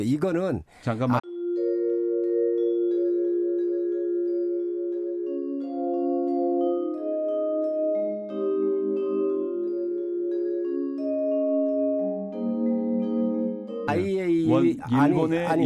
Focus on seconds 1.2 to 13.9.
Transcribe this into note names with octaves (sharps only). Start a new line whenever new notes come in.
F4
A#4 C#5
F4
A#4 C#5
F4
G#4 C#5
F4
G#4 C#5
F4
G#4 C#5
F4
G#4 C#5
C#4
F4 C5 F5
C#4
F4 C5 F5
D#4
G#4 D#5
D#4
G#4 D#5
G#3
C4 D#4 G4 C#5
G#3
C4 D#4 G4 C#5
F4
G#4 C#5
F4
G#4 C#5
C#4
G#4 D#5
C#4
G#4 D#5
G3
A#3 D#4 G#4 C5
G3
A#3 D#4 G#4 C5
G#3
C4 D#4 A#4 C#5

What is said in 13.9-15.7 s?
IAEA 원, 일본의 아니, 아니.